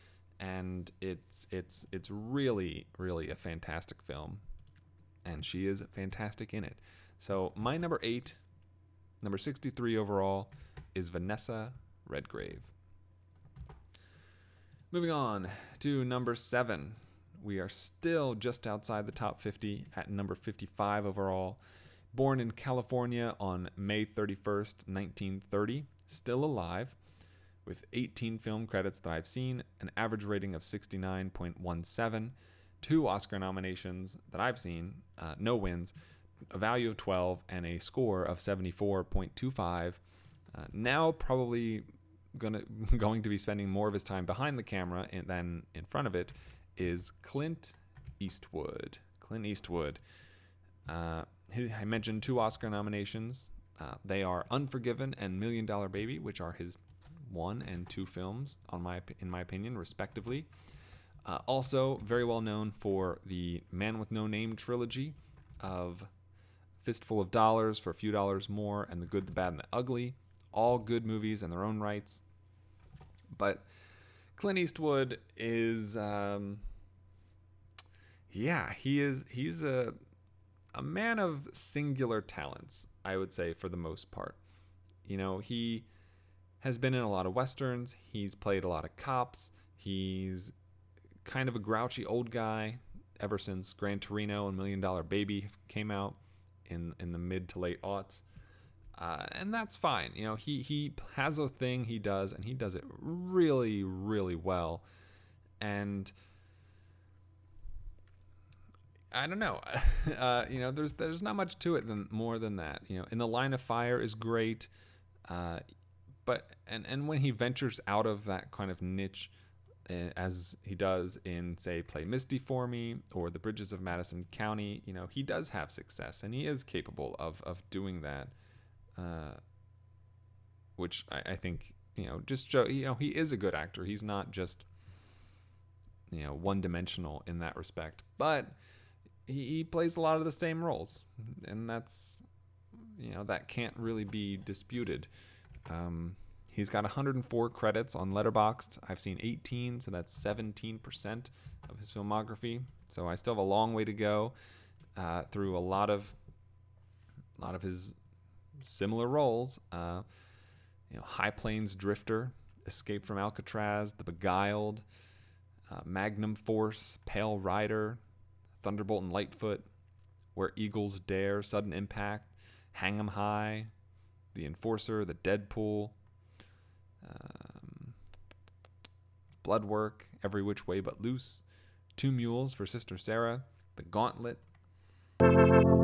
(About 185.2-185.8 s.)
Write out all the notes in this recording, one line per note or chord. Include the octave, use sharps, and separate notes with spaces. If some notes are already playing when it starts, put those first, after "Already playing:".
Already playing: F2 C3 F3 A3 A4 C5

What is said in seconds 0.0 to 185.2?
and it's it's it's really really a fantastic film, and she is fantastic in it. So my number eight, number sixty-three overall, is Vanessa Redgrave. Moving on to number seven. We are still just outside the top 50 at number 55 overall. Born in California on May 31st, 1930, still alive, with 18 film credits that I've seen, an average rating of 69.17, two Oscar nominations that I've seen, uh, no wins, a value of 12, and a score of 74.25. Uh, now probably gonna going to be spending more of his time behind the camera than in front of it is Clint Eastwood. Clint Eastwood. Uh, I mentioned two Oscar nominations. Uh, they are Unforgiven and Million Dollar Baby, which are his one and two films, on my in my opinion, respectively. Uh, also, very well known for the Man with No Name trilogy of Fistful of Dollars for a few dollars more and The Good, the Bad, and the Ugly. All good movies in their own rights. But Clint Eastwood is, um, yeah, he is. He's a a man of singular talents, I would say, for the most part. You know, he has been in a lot of westerns. He's played a lot of cops. He's kind of a grouchy old guy ever since Gran Torino and Million Dollar Baby came out in in the mid to late aughts. Uh, and that's fine. You know, he he has a thing he does, and he does it really, really well. And I don't know. Uh, you know, there's there's not much to it than more than that. You know, in the line of fire is great, uh, but and and when he ventures out of that kind of niche, uh, as he does in say Play Misty for Me or The Bridges of Madison County, you know, he does have success and he is capable of of doing that. Uh, which I, I think you know just show you know he is a good actor. He's not just you know one dimensional in that respect, but he, he plays a lot of the same roles, and that's you know that can't really be disputed. Um, he's got 104 credits on Letterboxd. I've seen 18, so that's 17% of his filmography. So I still have a long way to go uh, through a lot of a lot of his similar roles. Uh, you know, High Plains Drifter, Escape from Alcatraz, The Beguiled, uh, Magnum Force, Pale Rider, Thunderbolt and Lightfoot, Where Eagles Dare, Sudden Impact, Hang 'em High, The Enforcer, The Dead Pool, um, Bloodwork, Every Which Way But Loose, Two Mules for Sister Sarah, The Gauntlet,